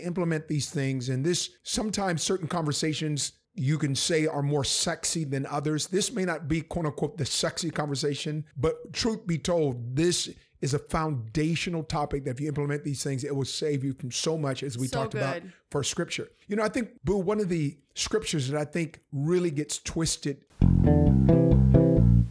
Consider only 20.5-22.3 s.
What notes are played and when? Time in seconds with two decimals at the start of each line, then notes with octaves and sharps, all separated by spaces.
20.62 F1
20.84 E2 D3
21.07 C2
21.29 C3 E3
21.51 C2
21.74 C3 E3
21.97 A#1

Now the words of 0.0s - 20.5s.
implement these things. And this, sometimes certain conversations you can say are more sexy than others. This may not be quote unquote the sexy conversation, but truth be told, this is a foundational topic that if you implement these things, it will save you from so much as we so talked good. about for scripture. You know, I think, Boo, one of the scriptures that I think really gets twisted